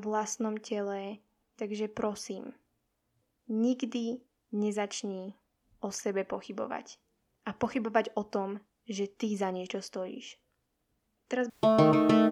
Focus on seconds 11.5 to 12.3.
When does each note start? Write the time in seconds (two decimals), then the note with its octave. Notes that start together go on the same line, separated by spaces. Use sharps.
11.63 A3
11.78 D#3
11.93 D#3
12.09 A3